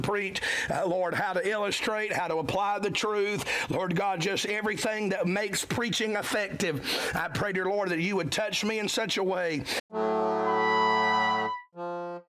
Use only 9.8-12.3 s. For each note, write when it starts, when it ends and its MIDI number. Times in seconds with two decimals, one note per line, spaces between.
9.92 11.46 45
9.92 11.46 54
9.92 11.46 57
10.47 11.62 83
11.75 12.17 53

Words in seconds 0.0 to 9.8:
preach. Uh, Lord, how to illustrate, how to apply the truth. Lord God, just everything that makes preaching effective. I pray, dear Lord, that you would touch me in such a way